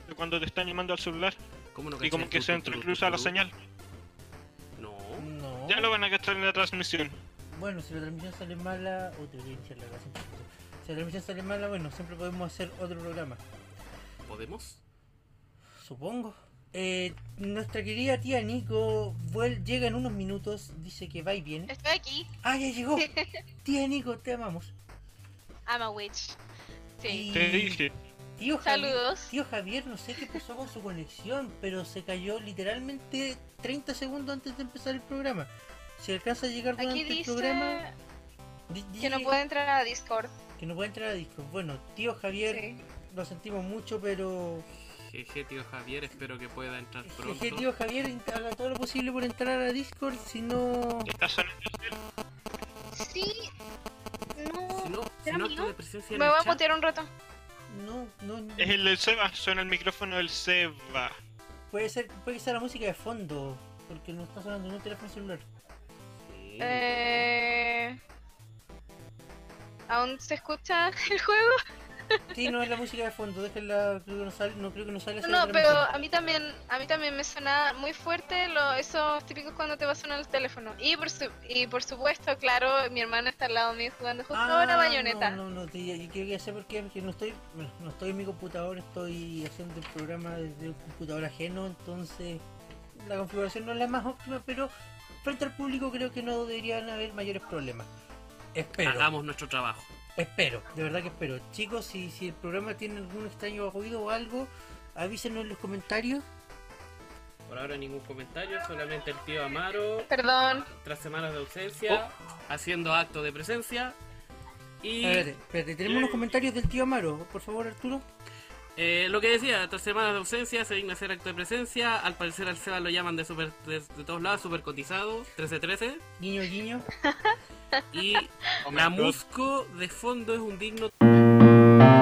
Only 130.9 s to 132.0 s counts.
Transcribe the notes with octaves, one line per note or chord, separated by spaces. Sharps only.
A#2
A#2
C3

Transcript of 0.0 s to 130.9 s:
de cuando te están llamando al celular ¿Cómo no y como que se entrecruza tu, la señal. No. No. Ya lo van a gastar en la transmisión. Bueno, si la transmisión sale mala, o te voy a iniciar la casa un poquito. Si la transmisión sale mala, bueno, siempre podemos hacer otro programa. ¿Podemos? Supongo. Eh, nuestra querida tía Nico vuel- llega en unos minutos, dice que va y viene. Estoy aquí. ¡Ah, ya llegó! tía Nico, te amamos. I'm a witch. Sí. Y- Te dije. Tío Javier, Saludos. tío Javier, no sé qué pasó con su conexión, pero se cayó literalmente 30 segundos antes de empezar el programa. Si alcanza a llegar durante Aquí el programa, que no puede entrar a Discord. que no puede entrar a Discord. Bueno, tío Javier, Sí. lo sentimos mucho, pero Jeje, tío Javier, espero que pueda entrar pronto. que tío Javier haga todo lo posible por entrar a Discord, si no... Está sonando el. Sí. No. Si no, en Me el voy a chat, putear un rato. No, no, no. Es el del Seba, suena el micrófono del Seba. Puede ser, puede que sea la música de fondo, porque no está sonando en un teléfono celular. Sí. Eh... ¿Aún se escucha el juego? Sí, no es la música de fondo, déjenla, creo que no sale, no creo que no sale. No, pero a mí también, a mí también me suena muy fuerte lo, esos típicos cuando te va a sonar el teléfono. Y por su, y por supuesto, claro, mi hermana está al lado mío jugando justo Ah, ahora bayoneta. No, no, no, te- y creo que ya sé por qué, porque no estoy, no estoy en mi computador, estoy haciendo el programa desde un computador ajeno, entonces la configuración no es la más óptima, pero frente al público creo que no deberían haber mayores problemas. Espero, Hagamos nuestro trabajo. Espero, de verdad que espero. Chicos, si, si el programa tiene algún extraño ruido o algo, avísenos en los comentarios. Por ahora ningún comentario, solamente el tío Amaro, Perdón. tras semanas de ausencia, haciendo acto de presencia. Y Espérate, espérate, tenemos unos comentarios del tío Amaro, por favor Arturo. eh, lo que decía, tras semanas de ausencia, se digna hacer acto de presencia. Al parecer al Seba lo llaman de super de, de todos lados, super cotizado, 1313. Guiño, guiño. Y Oh my la God. Musco de fondo es un digno